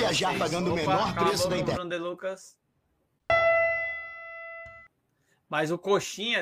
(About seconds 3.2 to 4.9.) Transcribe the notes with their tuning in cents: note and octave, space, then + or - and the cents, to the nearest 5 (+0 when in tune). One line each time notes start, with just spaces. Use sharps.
E5 +15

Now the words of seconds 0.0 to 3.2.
viajar seis. pagando o menor preço da internet?